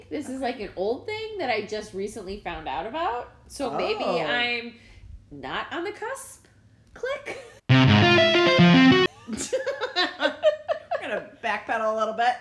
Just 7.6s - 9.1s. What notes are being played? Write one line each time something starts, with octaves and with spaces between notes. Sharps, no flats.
C3
G#2
F4
E5
F4
C5
F3
C4
F#4